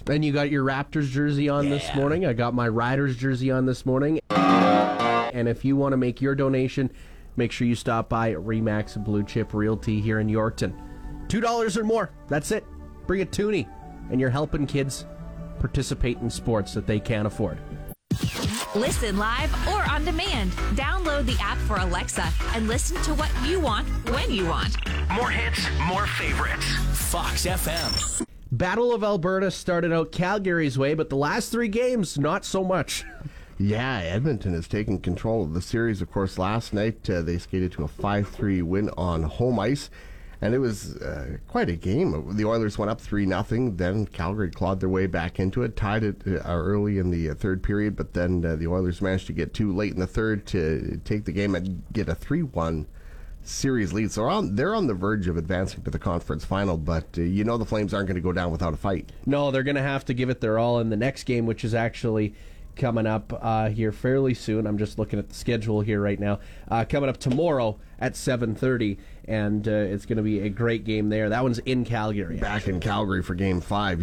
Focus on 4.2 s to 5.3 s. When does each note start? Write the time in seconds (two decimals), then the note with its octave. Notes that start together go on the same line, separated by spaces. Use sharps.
4.30 G#2
4.35 F#2
4.49 A#2
4.61 G#2
4.99 A#2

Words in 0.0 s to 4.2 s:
And you got your Raptors jersey on this morning. I got my Riders jersey on this morning.